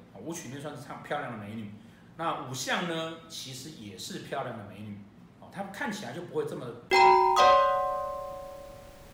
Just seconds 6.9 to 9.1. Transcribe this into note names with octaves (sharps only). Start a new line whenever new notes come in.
F#4 G5 A#5 B5
C#5 D5 F#5 C6 D#6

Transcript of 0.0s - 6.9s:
武曲那算是唱漂亮的美女。那武相呢，其实也是漂亮的美女。哦，她看起来就不会这么